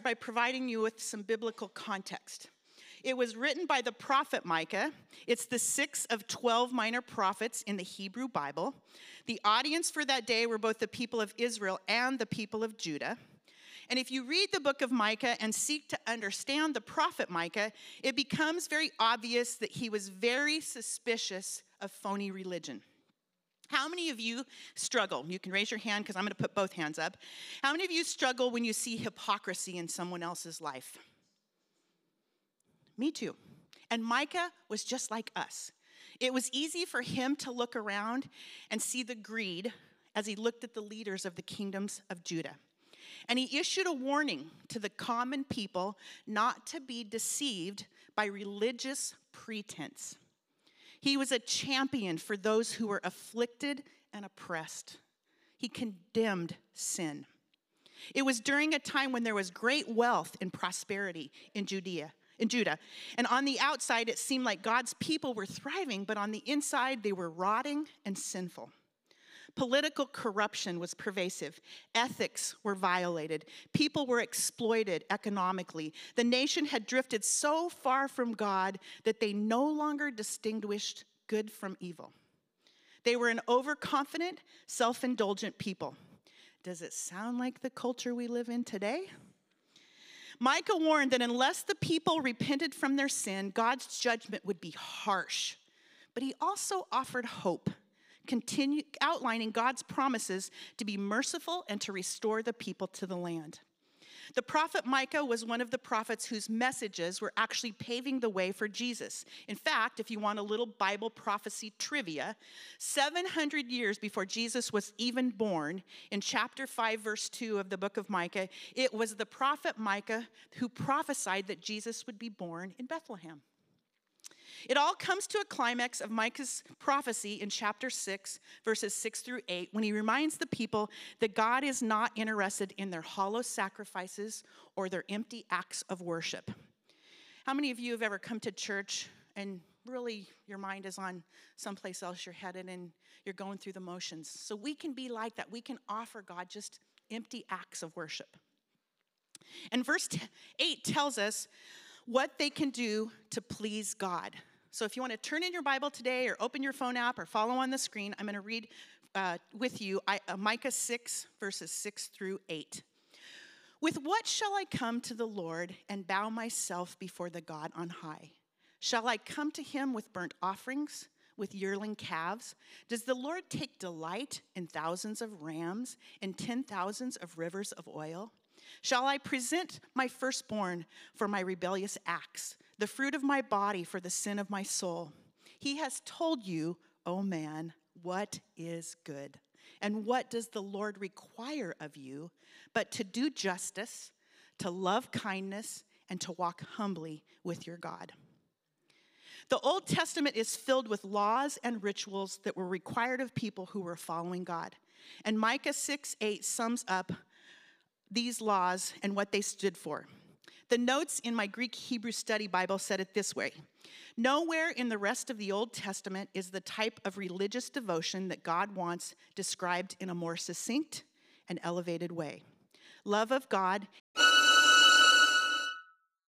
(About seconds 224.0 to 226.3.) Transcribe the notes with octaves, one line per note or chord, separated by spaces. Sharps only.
E6 F#6